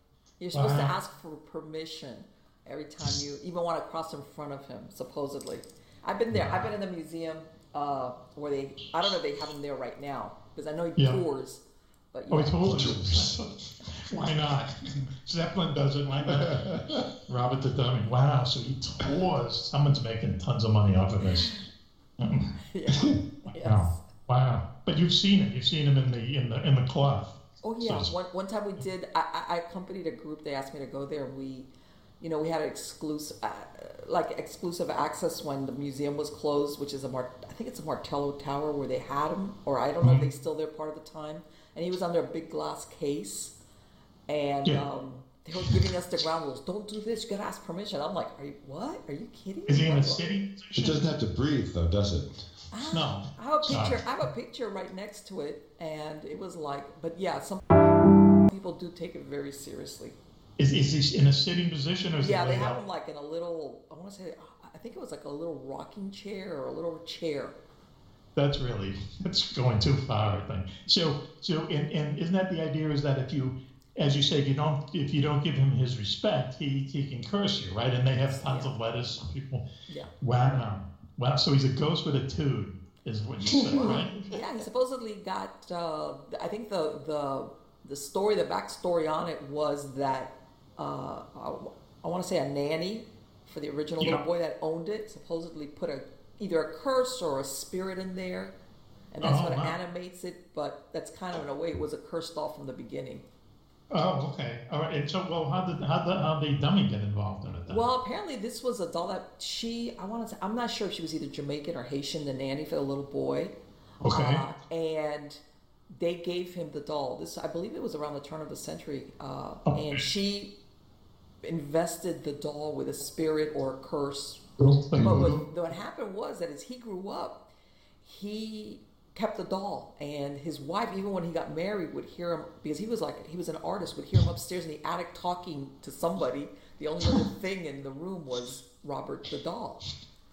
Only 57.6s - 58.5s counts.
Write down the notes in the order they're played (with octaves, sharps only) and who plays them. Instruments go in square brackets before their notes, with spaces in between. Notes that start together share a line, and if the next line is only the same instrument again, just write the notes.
[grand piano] G2 E3 G3 D4 E4
G2 E3 G3 D4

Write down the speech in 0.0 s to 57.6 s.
You're supposed to ask for permission every time you even want to cross in front of him. Supposedly, I've been there. I've been in the museum uh, where they. I don't know if they have him there right now because I know he Yeah. tours. But oh, he told you. Why not? Zeppelin does it. Why not? Robert the dummy. Wow. So he tours. Someone's making tons of money off of this. yeah. Yes. Wow. Wow. But you've seen it. You've seen him in the in the in the cloth. Oh yeah, it's- one, one time we did. I, I I accompanied a group. They asked me to go there. We, you know, we had exclusive, uh, like exclusive access when the museum was closed, which is a Mar- I think it's a Martello Tower where they had him, or I don't know if Mm-hmm. they still there part of the time. And he was under a big glass case, and Yeah. um, they were giving us the ground rules. Don't do this. You gotta ask permission. I'm like, are you what? Are you kidding? Is he in a city? It doesn't have to breathe, though, does it? No. I have a Sorry. picture. I have a picture right next to it, and it was like, but yeah, some